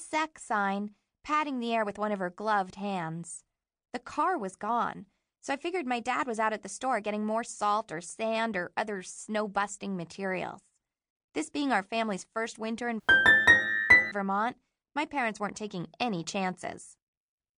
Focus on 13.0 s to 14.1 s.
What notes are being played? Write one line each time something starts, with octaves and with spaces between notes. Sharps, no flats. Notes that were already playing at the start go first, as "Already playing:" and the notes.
G6
A6
A#6
B6